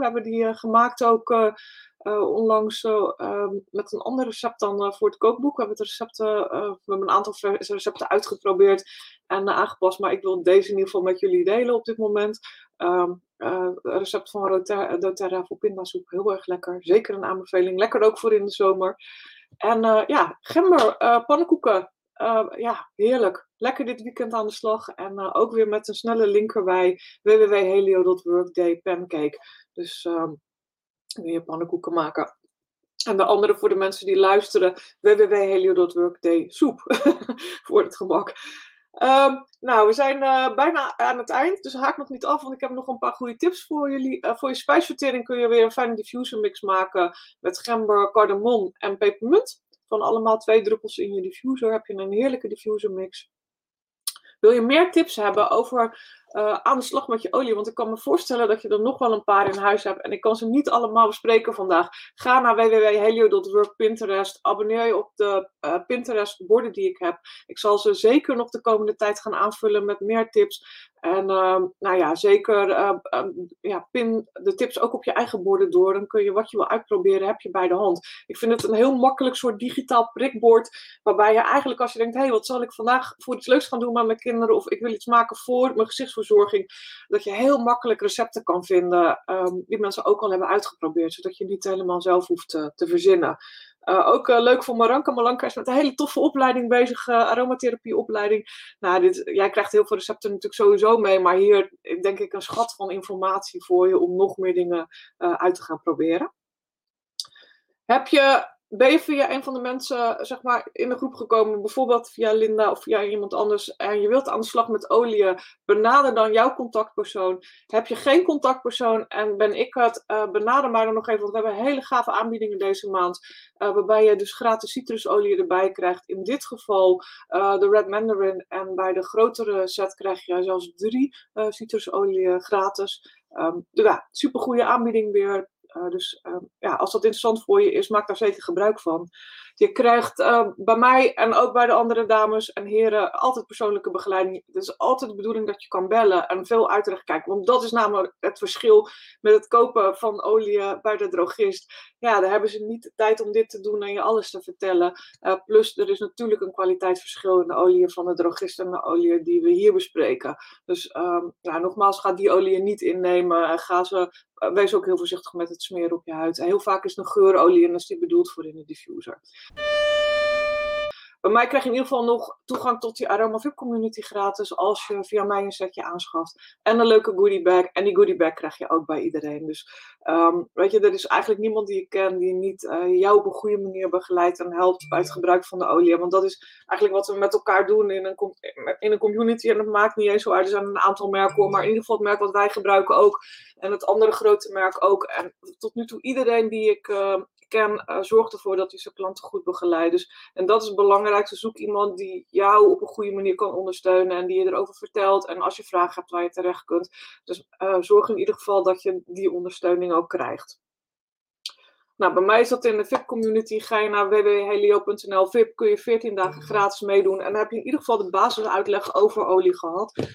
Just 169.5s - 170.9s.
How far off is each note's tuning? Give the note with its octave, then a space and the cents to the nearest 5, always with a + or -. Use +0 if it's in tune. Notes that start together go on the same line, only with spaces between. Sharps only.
D5 +25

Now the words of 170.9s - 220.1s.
Bij mij krijg je in ieder geval nog toegang tot die Aroma VIP community gratis als je via mij een setje aanschaft. En een leuke goodie bag. En die goodie bag krijg je ook bij iedereen. Dus um, weet je, er is eigenlijk niemand die ik ken die niet uh, jou op een goede manier begeleidt en helpt bij het gebruik van de olie. Want dat is eigenlijk wat we met elkaar doen in een, in een community. En het maakt niet eens zo uit. Er zijn een aantal merken, maar in ieder geval het merk wat wij gebruiken ook. En het andere grote merk ook. En tot nu toe iedereen die ik uh, ken, uh, zorgt ervoor dat hij zijn klanten goed begeleidt. Dus, en dat is het belangrijkste. Zoek iemand die jou op een goede manier kan ondersteunen en die je erover vertelt. En als je vragen hebt waar je terecht kunt. Dus uh, zorg in ieder geval dat je die ondersteuning ook krijgt. Nou, bij mij is dat in de VIP-community. Ga je naar www.helio.nl VIP, kun je 14 dagen gratis meedoen. En dan heb je in ieder geval de basisuitleg over olie gehad.